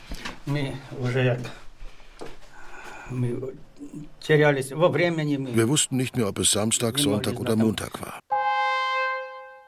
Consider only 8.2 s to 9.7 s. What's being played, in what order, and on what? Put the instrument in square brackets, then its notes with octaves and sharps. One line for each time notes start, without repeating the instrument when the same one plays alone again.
[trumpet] C5 [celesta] G#5